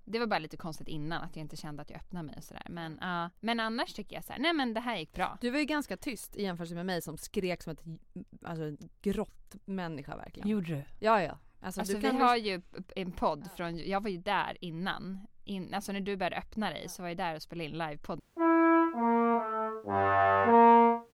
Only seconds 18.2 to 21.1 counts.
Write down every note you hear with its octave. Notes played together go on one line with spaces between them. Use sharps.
E4
A#3
A3
G2
A#3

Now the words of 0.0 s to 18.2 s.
Det var bara lite konstigt innan att jag inte kände att jag öppnade mig och sådär. Men, ja. men annars tycker jag så här, nej men det här gick bra. Du var ju ganska tyst i jämförelse med mig som skrek som ett alltså, grått människa verkligen. Gjorde du? Ja ja. Alltså, Alltså du vi har ju en podd från, jag var ju där innan. In, alltså när du började öppna dig så var jag där och spelade in livepodd